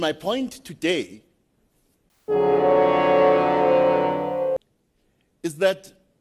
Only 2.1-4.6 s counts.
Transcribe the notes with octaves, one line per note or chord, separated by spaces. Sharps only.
F2 D3 F#3 G#4
C#5
C5
B4
C5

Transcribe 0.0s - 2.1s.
my point today